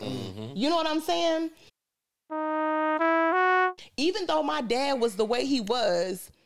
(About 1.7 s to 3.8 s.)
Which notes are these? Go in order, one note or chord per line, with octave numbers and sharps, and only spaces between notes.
D#4
E4
F#4